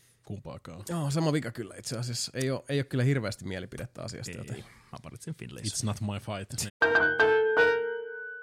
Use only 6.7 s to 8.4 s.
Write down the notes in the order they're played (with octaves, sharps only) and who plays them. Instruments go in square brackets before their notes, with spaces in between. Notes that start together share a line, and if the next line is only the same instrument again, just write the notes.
[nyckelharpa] A#4 [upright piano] G6
[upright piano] G6
F#6
[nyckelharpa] A4 [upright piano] G6
[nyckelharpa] A#4 [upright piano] F#6